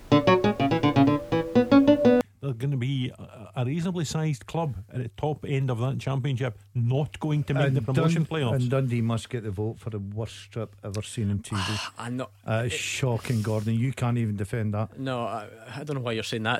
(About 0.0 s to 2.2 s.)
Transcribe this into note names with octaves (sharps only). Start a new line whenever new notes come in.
D3
F#3
G#3
C#3
E3
D3
C#3
D3
E3
B3
C#4
D4
B3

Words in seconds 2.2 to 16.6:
they're going to be a a reasonably sized club at the top end of that championship, not going to make the promotion Dun- playoffs. and Dundee must get the vote for the worst strip ever seen on TV. I'm not. Uh, it's shocking, Gordon. You can't even defend that. No, I, I don't know why you're saying that.